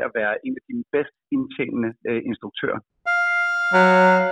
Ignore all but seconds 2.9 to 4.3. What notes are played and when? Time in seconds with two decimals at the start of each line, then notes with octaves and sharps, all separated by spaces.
3.06 F5
3.74 F#3